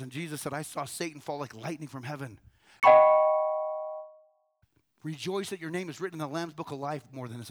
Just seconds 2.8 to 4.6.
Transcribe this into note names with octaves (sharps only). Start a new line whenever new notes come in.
D#5 F#5 G5 B5 C#6 C#7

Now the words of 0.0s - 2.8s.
And Jesus said, I saw Satan fall like lightning from heaven.